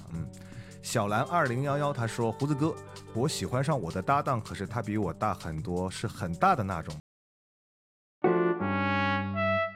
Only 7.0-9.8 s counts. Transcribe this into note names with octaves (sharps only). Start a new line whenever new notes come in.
F3 A3 D4 F#4
G2 C#4
E5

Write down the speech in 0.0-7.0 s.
嗯，小兰二零幺幺他说胡子哥，我喜欢上我的搭档，可是他比我大很多，是很大的那种。